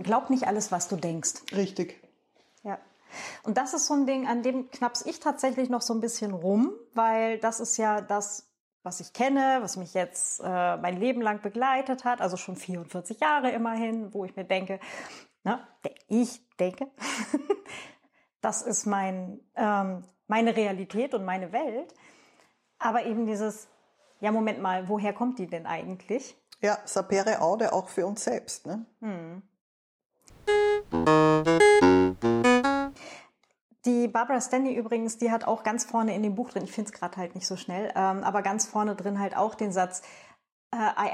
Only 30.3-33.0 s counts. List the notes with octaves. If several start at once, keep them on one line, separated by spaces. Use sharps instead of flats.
G#4
E2
D#3
E3
G#4
F#2
A#2
B3
C#4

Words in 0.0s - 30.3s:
Glaub nicht alles, was du denkst. Richtig. Ja. Und das ist so ein Ding, an dem knaps ich tatsächlich noch so ein bisschen rum, weil das ist ja das, was ich kenne, was mich jetzt äh, mein Leben lang begleitet hat, also schon 44 Jahre immerhin, wo ich mir denke, na, ich denke, das ist mein, ähm, meine Realität und meine Welt. Aber eben dieses, ja, Moment mal, woher kommt die denn eigentlich? Ja, sapere aude auch für uns selbst. Ne? Hm.